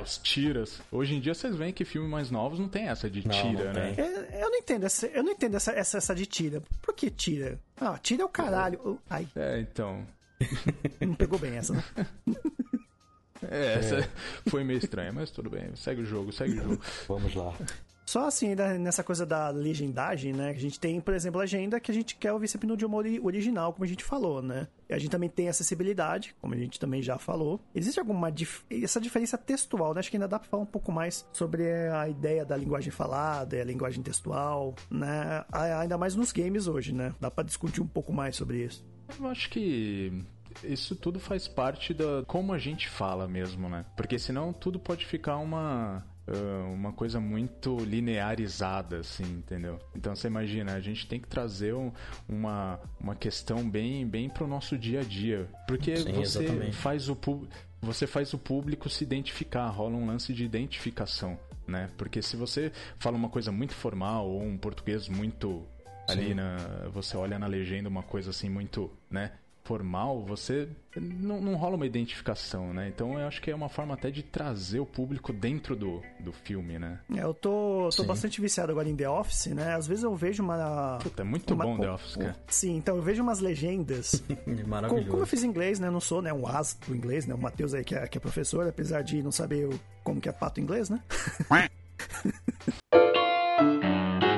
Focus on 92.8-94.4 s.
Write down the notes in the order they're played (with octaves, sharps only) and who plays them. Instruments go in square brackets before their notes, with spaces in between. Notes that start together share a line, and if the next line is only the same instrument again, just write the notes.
[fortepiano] F4 A4 D5 [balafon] B4
[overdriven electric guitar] F4 [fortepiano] C#6
[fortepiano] D3 E5
[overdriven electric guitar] F#2 [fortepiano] D4
[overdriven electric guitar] G#2 G#4 [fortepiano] F#4